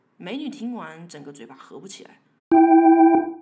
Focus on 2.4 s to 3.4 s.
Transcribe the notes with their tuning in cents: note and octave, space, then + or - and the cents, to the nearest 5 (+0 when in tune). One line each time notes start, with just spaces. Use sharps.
E4 +0 G5 -5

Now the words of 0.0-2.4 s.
美女听完，整个嘴巴合不起来，